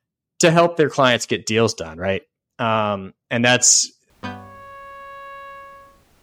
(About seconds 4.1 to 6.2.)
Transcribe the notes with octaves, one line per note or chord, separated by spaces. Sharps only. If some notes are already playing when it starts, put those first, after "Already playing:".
G2 B3 C#5 G6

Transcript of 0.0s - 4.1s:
to help their clients get deals done, right? Um, and that's